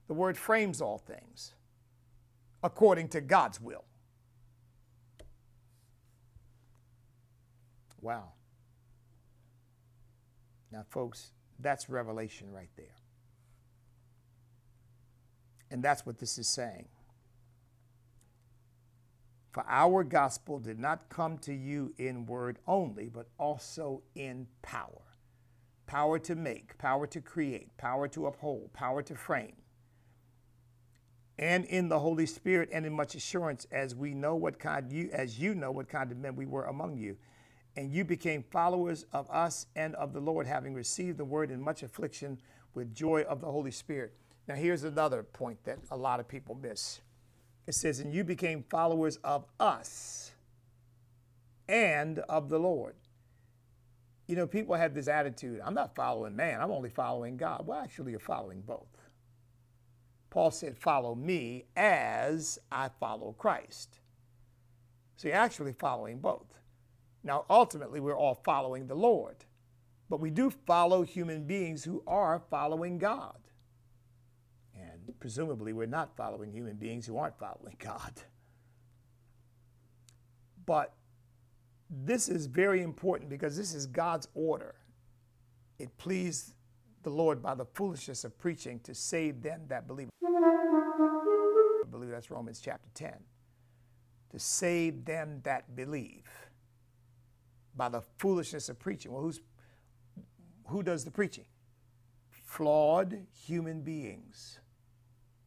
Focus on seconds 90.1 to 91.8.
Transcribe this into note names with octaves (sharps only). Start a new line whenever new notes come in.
F4
F4
E4
D#4
D#4
G#4
A4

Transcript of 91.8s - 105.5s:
I believe that's Romans chapter 10. To save them that believe by the foolishness of preaching. Well, who's, who does the preaching? Flawed human beings